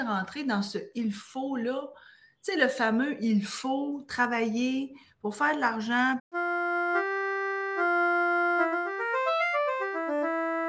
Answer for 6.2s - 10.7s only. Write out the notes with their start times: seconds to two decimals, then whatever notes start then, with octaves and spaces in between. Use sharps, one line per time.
6.33 F4
6.94 G4
7.77 F4
8.58 E4
8.72 F4
8.86 G4
8.99 A#4
9.13 C5
9.26 E5
9.40 F5
9.54 D5
9.67 C5
9.81 G4
9.94 E4
10.08 D4
10.22 E4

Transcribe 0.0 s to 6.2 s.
rentrer dans ce il faut-là. Tu sais, le fameux il faut travailler pour faire de l'argent,